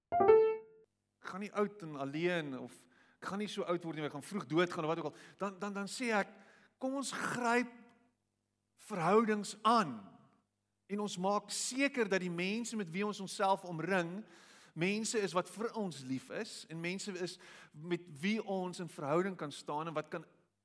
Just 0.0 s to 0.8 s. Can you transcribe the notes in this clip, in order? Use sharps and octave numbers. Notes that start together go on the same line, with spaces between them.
F5
G4
A4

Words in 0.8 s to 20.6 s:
Gaan nie oud en alleen of ek gaan nie so oud word nie, ek gaan vroeg doodgaan of wat ook al. Dan dan dan sê ek, kom ons gryp verhoudings aan. En ons maak seker dat die mense met wie ons onsself omring, mense is wat vir ons lief is en mense is met wie ons in verhouding kan staan en wat kan